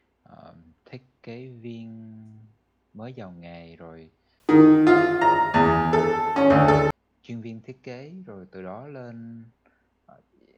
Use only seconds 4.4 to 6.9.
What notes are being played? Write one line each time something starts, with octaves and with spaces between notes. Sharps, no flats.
D#3
F4
A#5
E2
A4
C#4
D2
A4